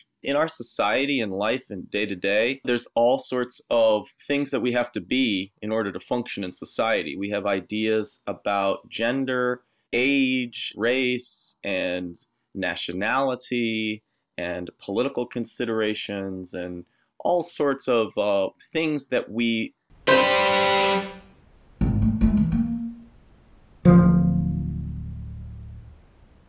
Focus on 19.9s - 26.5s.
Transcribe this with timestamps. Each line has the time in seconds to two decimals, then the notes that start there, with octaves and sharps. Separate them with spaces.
20.08 G3 B4 C5
21.81 G#1 G#2
22.02 A3
22.21 G#3 A3
22.37 E3
22.52 A#3
23.85 D1 F3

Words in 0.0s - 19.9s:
In our society and life and day to day, there's all sorts of things that we have to be in order to function in society. We have ideas about gender, age, race, and nationality, and political considerations, and all sorts of uh, things that we